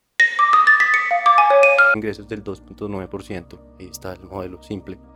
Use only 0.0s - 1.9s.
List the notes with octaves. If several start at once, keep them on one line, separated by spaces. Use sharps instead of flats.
A#6
D6
D#6
A6
B6
C#7
F5
D6
G#5
C#5
D#7
F6